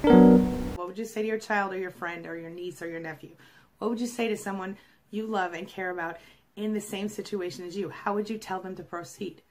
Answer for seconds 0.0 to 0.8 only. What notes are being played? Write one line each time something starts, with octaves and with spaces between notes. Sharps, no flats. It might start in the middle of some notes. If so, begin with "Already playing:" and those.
F#3 B3 D4 A#4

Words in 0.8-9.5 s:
What would you say to your child or your friend or your niece or your nephew? What would you say to someone you love and care about in the same situation as you? How would you tell them to proceed?